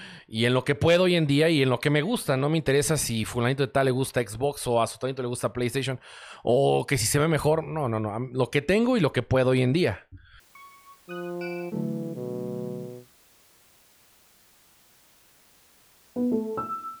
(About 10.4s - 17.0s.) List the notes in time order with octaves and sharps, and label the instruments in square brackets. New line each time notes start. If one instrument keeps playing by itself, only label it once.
[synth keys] C#6
[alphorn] F3 [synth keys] D#6 F#6
[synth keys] F#5 D7 E7
[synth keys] D3 F#3 A3 [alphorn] E3
[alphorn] B2
[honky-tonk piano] B3
A3
E6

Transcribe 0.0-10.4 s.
y en lo que puedo hoy en día y en lo que me gusta. No me interesa si fulanito de tal le gusta Xbox o a su talento le gusta PlayStation o que si se ve mejor. No, no, no. Lo que tengo y lo que puedo hoy en día.